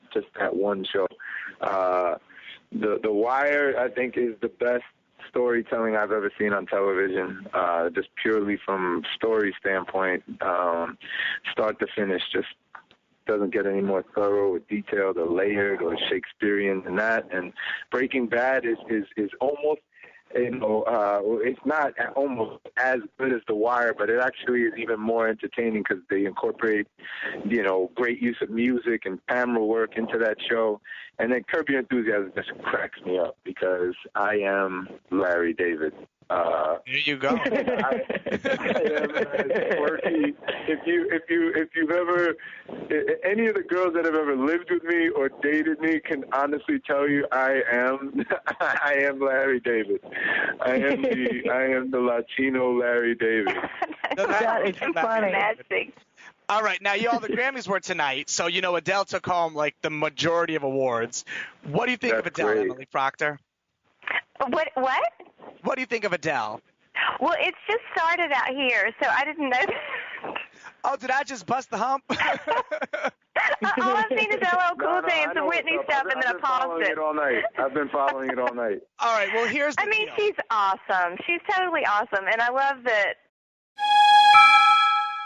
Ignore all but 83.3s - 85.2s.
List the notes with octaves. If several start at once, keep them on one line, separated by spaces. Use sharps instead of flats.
G#5
E6 D7